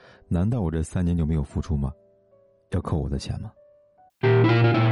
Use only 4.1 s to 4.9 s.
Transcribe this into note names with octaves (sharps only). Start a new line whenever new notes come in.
A#2 G4
E4
A#2 F4
F4
A#2 E4